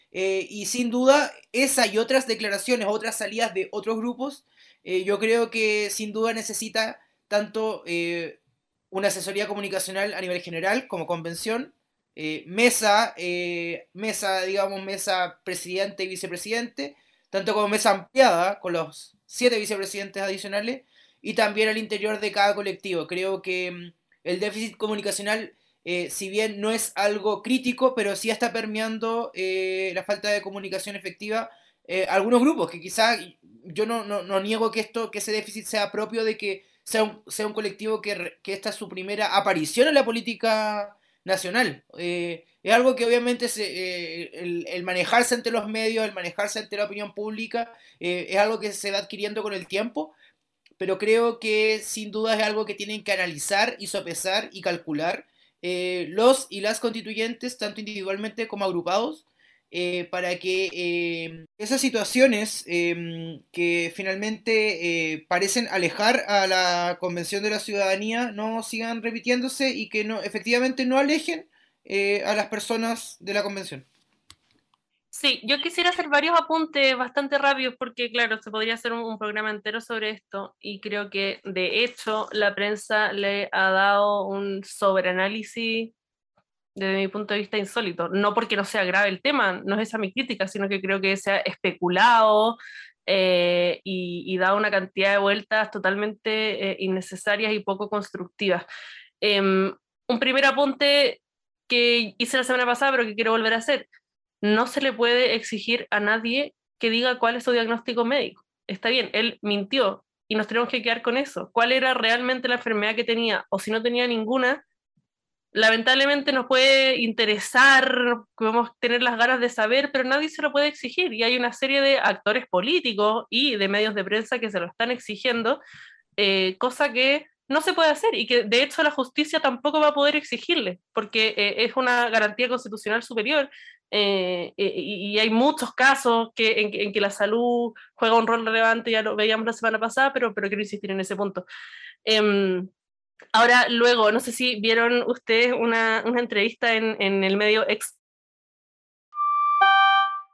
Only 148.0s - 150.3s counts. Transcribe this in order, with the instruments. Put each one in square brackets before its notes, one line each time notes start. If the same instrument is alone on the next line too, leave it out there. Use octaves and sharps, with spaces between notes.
[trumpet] D6
[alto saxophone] G5